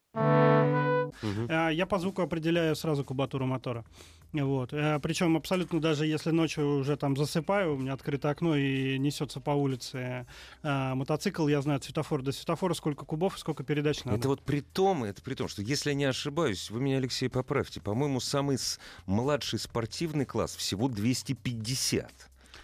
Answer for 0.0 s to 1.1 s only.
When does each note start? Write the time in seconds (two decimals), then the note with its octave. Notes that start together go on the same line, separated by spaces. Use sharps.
0.17 D3 A3 B3
0.74 B4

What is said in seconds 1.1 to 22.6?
Uh-huh. А, я по звуку определяю сразу кубатуру мотора. Вот. А, причем абсолютно даже если ночью уже там засыпаю, у меня открыто окно и несется по улице а, мотоцикл, я знаю светофор до светофора, сколько кубов, сколько передач надо. Это вот при том, это при том, что если я не ошибаюсь, вы меня, Алексей, поправьте, по-моему, самый младший спортивный класс всего 250.